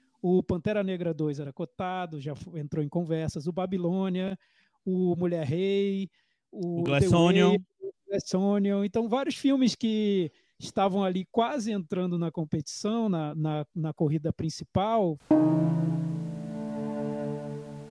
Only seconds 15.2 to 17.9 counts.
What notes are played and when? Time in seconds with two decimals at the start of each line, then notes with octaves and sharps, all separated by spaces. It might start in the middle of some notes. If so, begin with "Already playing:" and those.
15.31 C#3 E3 D#4
16.11 D3 A3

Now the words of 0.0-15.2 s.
o Pantera Negra 2 era cotado, já entrou em conversas, o Babilônia, o Mulher Rei, o, o. Então, vários filmes que estavam ali quase entrando na competição, na, na, na, corrida principal,